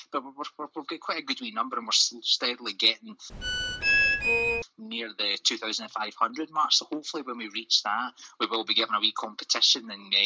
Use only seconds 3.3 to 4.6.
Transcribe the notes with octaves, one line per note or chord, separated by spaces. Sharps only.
F#6
G#6 E7
A#3 D#7